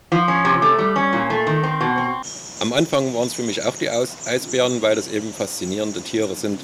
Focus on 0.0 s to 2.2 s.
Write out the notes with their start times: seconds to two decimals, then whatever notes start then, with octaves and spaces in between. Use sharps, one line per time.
0.12 F3
0.28 C#4
0.45 C3
0.62 A3
0.78 G3
0.96 C#4
1.13 A#2
1.30 A3
1.47 D#3
1.63 C4
1.81 B2
1.98 C4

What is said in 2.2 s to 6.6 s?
Am Anfang waren es für mich auch die Eisbären, weil das eben faszinierende Tiere sind